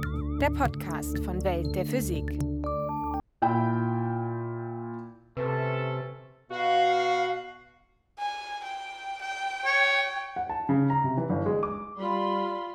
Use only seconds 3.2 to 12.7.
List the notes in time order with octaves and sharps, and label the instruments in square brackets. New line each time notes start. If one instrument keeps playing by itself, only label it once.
[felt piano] A#2 E4 G5
[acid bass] C3 [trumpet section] A3 C#4 A4 [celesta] B4
[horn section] B2 F#4 [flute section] F5
[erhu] G#5
G5
G5
[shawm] C#5
[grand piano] F#5
A5
C#3
A#5
C3
E3
G1
G#3
D6
[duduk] G3 [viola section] F4 B5 C6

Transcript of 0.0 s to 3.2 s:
Der Podcast von Welt der Physik.